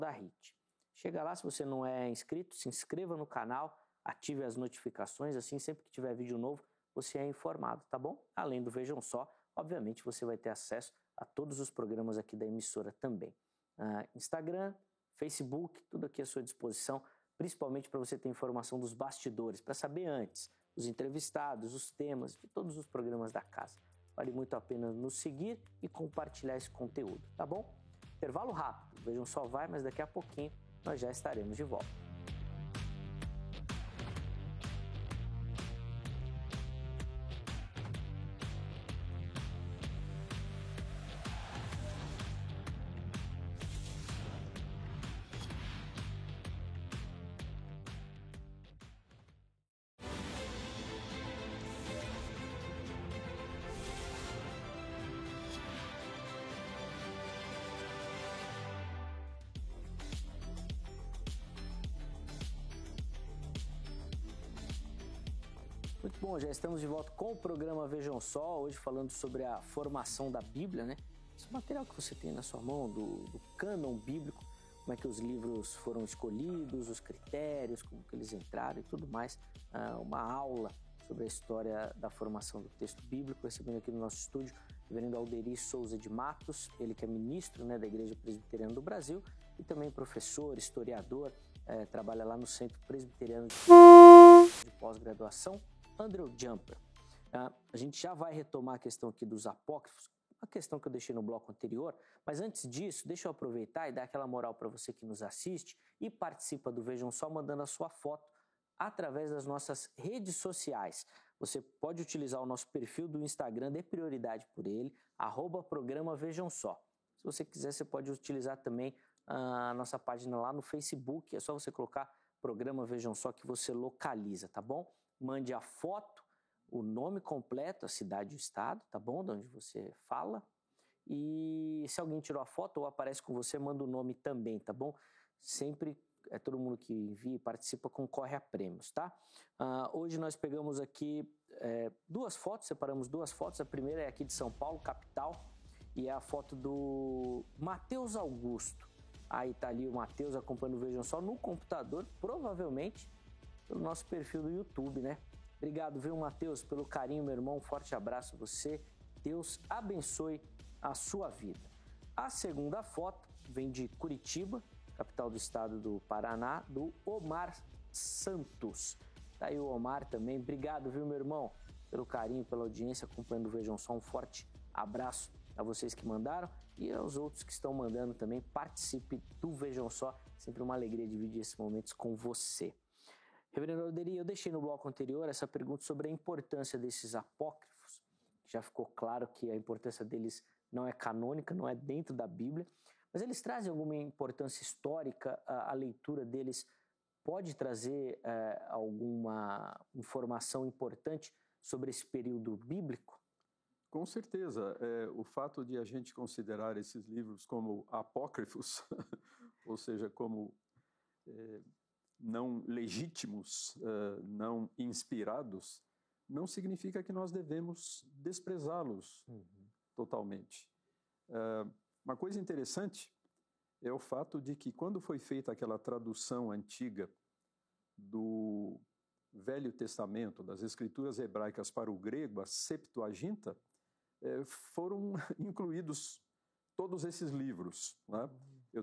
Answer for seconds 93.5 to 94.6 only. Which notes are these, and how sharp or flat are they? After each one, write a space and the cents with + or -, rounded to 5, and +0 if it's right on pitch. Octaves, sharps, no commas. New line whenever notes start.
F4 -15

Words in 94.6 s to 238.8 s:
de Pós-Graduação, Andrew Jumper. Ah, a gente já vai retomar a questão aqui dos apócrifos, a questão que eu deixei no bloco anterior, mas antes disso, deixa eu aproveitar e dar aquela moral para você que nos assiste e participa do Vejam Só mandando a sua foto através das nossas redes sociais. Você pode utilizar o nosso perfil do Instagram, dê prioridade por ele, arroba programa Vejam Só. Se você quiser, você pode utilizar também a nossa página lá no Facebook. É só você colocar programa Vejam Só que você localiza, tá bom? Mande a foto, o nome completo, a cidade e o estado, tá bom? De onde você fala. E se alguém tirou a foto ou aparece com você, manda o nome também, tá bom? Sempre é todo mundo que envia e participa concorre a prêmios, tá? Uh, hoje nós pegamos aqui é, duas fotos, separamos duas fotos. A primeira é aqui de São Paulo, capital, e é a foto do Matheus Augusto. Aí tá ali o Matheus acompanhando o Vejam Só no computador, provavelmente pelo nosso perfil do YouTube, né? Obrigado, viu, Matheus, pelo carinho, meu irmão. Um forte abraço a você. Deus abençoe a sua vida. A segunda foto vem de Curitiba, capital do estado do Paraná, do Omar Santos. Tá aí o Omar também. Obrigado, viu, meu irmão, pelo carinho, pela audiência, acompanhando o Vejam Só. Um forte abraço a vocês que mandaram e aos outros que estão mandando também. Participe do Vejam Só. Sempre uma alegria dividir esses momentos com você. Reverendo Alderi, eu deixei no bloco anterior essa pergunta sobre a importância desses apócrifos. Já ficou claro que a importância deles não é canônica, não é dentro da Bíblia, mas eles trazem alguma importância histórica, a, a leitura deles pode trazer é, alguma informação importante sobre esse período bíblico? Com certeza. É, o fato de a gente considerar esses livros como apócrifos, ou seja, como é, não legítimos, não inspirados, não significa que nós devemos desprezá-los uhum. totalmente. Uma coisa interessante é o fato de que, quando foi feita aquela tradução antiga do Velho Testamento, das Escrituras hebraicas para o grego, a Septuaginta, foram incluídos todos esses livros. Né? Eu